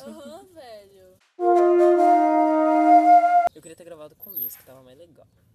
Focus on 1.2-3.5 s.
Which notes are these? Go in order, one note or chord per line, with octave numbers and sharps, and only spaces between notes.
F4 A#4
F5
D#5
D#5
D#4 F5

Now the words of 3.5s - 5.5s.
Eu queria ter gravado o começo, que tava mais legal.